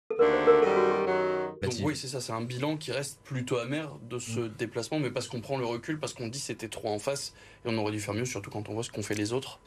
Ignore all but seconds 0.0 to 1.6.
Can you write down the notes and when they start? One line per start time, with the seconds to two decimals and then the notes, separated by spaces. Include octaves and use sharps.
0.10 A4
0.18 D#2 D3 A3 D4 F#4 A#4
0.33 C5
0.47 A#4
0.62 F#2 D#3 G3 A4
0.76 F#4
0.91 G4
1.05 F#2 D#3 F#3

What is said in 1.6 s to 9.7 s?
oui, c'est ça, c'est un bilan qui reste plutôt amer de ce mmh. déplacement, mais parce qu'on prend le recul, parce qu'on dit c'était trop en face et on aurait dû faire mieux, surtout quand on voit ce qu'ont fait les autres.